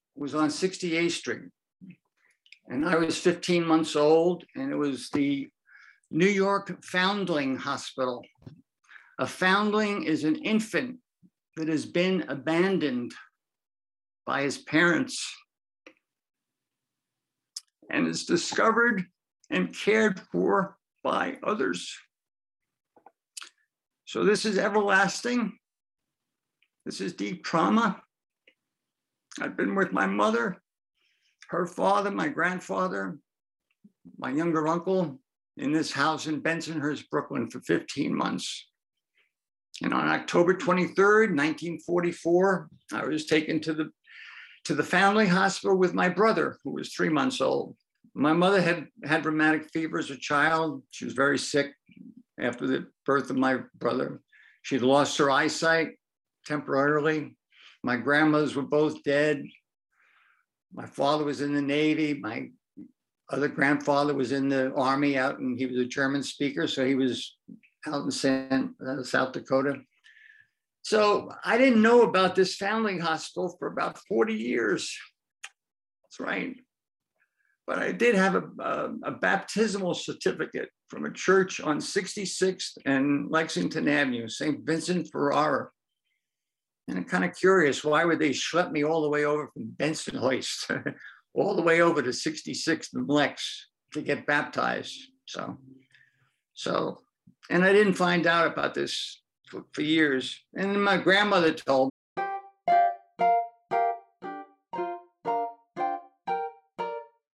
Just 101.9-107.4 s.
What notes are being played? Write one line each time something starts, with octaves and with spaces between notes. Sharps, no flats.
G4 C5 G5
G4 D5 F5
A#4 F5 A#5
G4 A#4 F5 A#5
D4 G4 A#4
F4 C5 A#5
D4 A#4 F5 A#5
D4 F4 C5 G5
A#4 G5 A#5
A#4 D5 A#5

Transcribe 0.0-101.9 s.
was on 68th Street. And I was 15 months old, and it was the New York Foundling Hospital. A foundling is an infant that has been abandoned by his parents and is discovered and cared for by others. So this is everlasting. This is deep trauma. I've been with my mother, her father, my grandfather, my younger uncle in this house in Bensonhurst, Brooklyn for 15 months. And on October 23rd, 1944, I was taken to the to the family hospital with my brother, who was three months old. My mother had had rheumatic fever as a child. She was very sick after the birth of my brother. She'd lost her eyesight temporarily. My grandmothers were both dead. My father was in the Navy. My other grandfather was in the Army out, and he was a German speaker. So he was out in San, uh, South Dakota. So I didn't know about this foundling hospital for about 40 years. That's right but I did have a, a, a, baptismal certificate from a church on 66th and Lexington Avenue, St. Vincent Ferrara. And I'm kind of curious, why would they schlep me all the way over from Bensonhurst, all the way over to 66th and Lex to get baptized? So, so, and I didn't find out about this for, for years. And my grandmother told